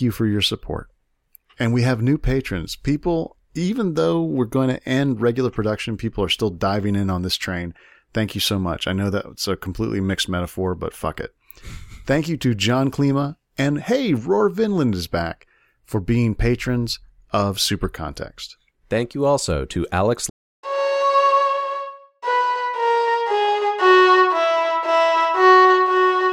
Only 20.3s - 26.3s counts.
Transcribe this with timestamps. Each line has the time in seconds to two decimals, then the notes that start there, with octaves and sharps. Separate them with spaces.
20.68 C#5
22.24 B4
22.77 A#4
23.29 G#4
23.80 F#4
24.33 E4
24.85 E4
25.36 F#4
25.88 F#4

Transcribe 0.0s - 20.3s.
you for your support. And we have new patrons. People, even though we're going to end regular production, people are still diving in on this train. Thank you so much. I know that's a completely mixed metaphor, but fuck it. Thank you to John Klima and hey, Roar Vinland is back for being patrons of Super Context. Thank you also to Alex